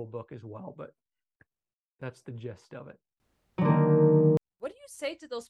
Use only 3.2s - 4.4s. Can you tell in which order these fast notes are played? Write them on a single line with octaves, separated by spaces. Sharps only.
F#3 D3 A#3 D#3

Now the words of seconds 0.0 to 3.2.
book as well, but that's the gist of it.